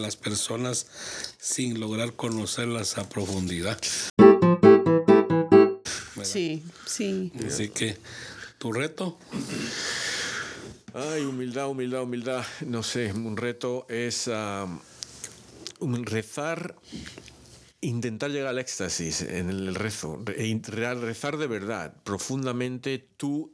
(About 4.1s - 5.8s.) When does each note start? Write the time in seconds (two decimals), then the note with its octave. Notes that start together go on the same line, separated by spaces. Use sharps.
4.19 A3 E4 G4
4.42 F3
4.63 A3 E4 G4
4.86 E3
5.08 A3 E4 G4
5.30 E3
5.52 A3 E4 G4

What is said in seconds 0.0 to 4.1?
las personas sin lograr conocerlas a profundidad.